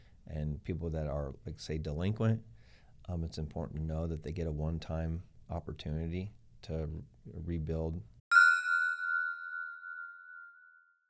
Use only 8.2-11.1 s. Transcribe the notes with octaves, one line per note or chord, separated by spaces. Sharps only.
F6 F#6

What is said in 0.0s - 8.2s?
and people that are like say delinquent. Um, it's important to know that they get a one-time opportunity to re- rebuild